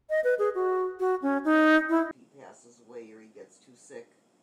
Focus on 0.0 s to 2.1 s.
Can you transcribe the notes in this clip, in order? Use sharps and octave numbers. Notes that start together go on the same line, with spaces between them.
D#5
B4
G#4
F#4
F#4
C#4
D#4
E4